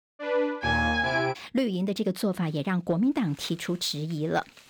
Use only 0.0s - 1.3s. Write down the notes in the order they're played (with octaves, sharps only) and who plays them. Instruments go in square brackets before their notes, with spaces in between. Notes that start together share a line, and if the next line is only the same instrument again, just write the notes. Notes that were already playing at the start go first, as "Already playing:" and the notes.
[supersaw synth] D4 B4
[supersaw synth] D#2 A#2 [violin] G#5
[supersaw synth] C3 E4 D7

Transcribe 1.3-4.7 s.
绿营的这个做法也让国民党提出质疑了。